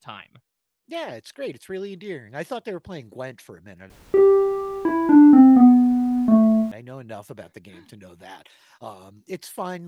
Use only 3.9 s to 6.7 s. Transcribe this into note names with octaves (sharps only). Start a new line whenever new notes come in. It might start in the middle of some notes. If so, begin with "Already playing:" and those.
G4
E4
D4
C4
B3
A3